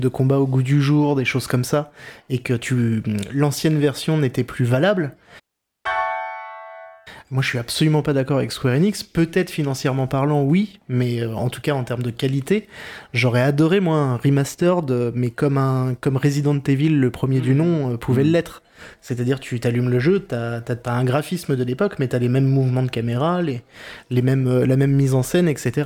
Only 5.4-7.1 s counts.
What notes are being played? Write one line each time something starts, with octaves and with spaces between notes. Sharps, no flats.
E5 F#5 A5 C#6 G6 A6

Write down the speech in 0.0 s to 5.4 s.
de combat au goût du jour, des choses comme ça, et que tu l'ancienne version n'était plus valable.